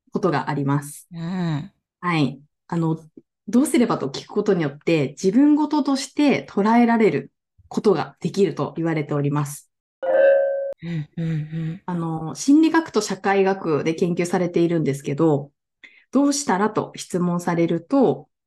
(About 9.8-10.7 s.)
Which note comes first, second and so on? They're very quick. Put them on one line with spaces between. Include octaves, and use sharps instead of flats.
C5 F5 D#5 C#5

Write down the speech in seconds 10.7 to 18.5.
うん、うん、うん。あの、心理学と社会学で研究されているんですけど、どうしたらと質問されると、